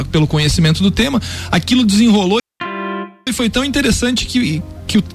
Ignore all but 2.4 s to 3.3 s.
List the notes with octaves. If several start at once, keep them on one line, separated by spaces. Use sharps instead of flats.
G3 E4 F4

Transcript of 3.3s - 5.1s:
e foi tão interessante que, que,